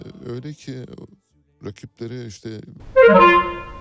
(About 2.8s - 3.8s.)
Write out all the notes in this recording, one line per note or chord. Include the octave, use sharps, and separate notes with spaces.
C5
A#4
G#3
F#3
F4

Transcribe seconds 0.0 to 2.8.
öyle ki rakipleri işte